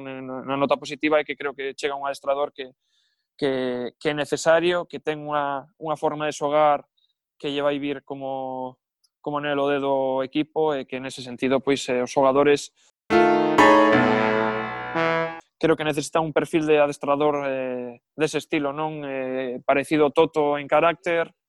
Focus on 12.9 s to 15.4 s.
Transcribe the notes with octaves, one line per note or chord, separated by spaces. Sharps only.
D#3 A3 F4
A2 D#4 G#4 C#5 A5 B5
B1
E3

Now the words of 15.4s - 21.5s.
creo que necesita un perfil de adestrador eh, dese estilo, non? Eh, parecido Toto en carácter,